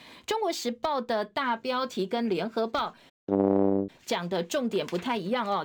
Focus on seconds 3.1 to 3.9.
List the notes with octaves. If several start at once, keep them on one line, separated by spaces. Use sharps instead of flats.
G2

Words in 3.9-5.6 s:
讲的重点不太一样哦。